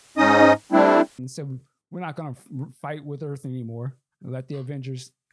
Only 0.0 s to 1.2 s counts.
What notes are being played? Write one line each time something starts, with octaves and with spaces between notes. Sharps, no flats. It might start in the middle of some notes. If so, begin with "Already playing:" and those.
G#2 C#4 D#4 D#5 D#6
G3 A3 C4 D4 E4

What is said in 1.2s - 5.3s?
and said we're not going to f- fight with Earth anymore. Let the Avengers